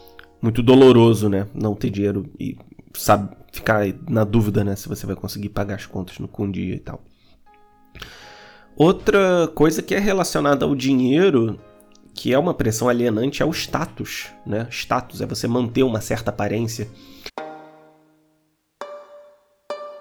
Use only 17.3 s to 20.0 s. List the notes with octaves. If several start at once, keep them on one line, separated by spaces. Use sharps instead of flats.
D#3
D5
D5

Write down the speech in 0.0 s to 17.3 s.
muito doloroso, né? Não ter dinheiro e sabe, ficar na dúvida, né? Se você vai conseguir pagar as contas no, com dia e tal. Outra coisa que é relacionada ao dinheiro, que é uma pressão alienante, é o status, né? Status é você manter uma certa aparência.